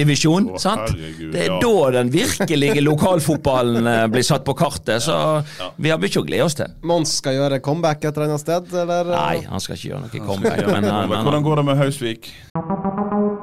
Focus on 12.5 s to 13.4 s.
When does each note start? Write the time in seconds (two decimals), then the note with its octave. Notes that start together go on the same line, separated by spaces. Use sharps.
12.55 E3
12.70 G3
12.84 G3
12.98 G#3
13.12 G#3